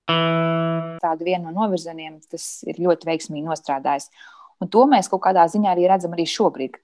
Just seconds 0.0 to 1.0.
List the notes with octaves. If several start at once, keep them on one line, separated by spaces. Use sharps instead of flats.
E3